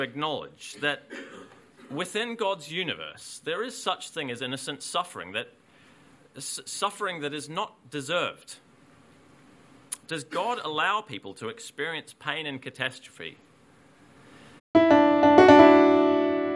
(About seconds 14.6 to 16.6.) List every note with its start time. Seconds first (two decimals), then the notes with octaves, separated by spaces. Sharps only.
14.75 E4
14.90 D4
15.23 D4
15.38 F#4
15.48 D4
15.59 E4